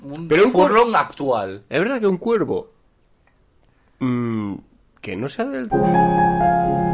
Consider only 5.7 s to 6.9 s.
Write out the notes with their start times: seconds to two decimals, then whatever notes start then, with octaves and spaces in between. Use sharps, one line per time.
5.71 C#3 F3 G#3 G5
5.94 G#5
6.18 G#5
6.41 F5
6.64 C#3 F3 G#3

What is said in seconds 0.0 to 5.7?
un Pero un Furlong actual. Es verdad que un cuervo mm, que no sea del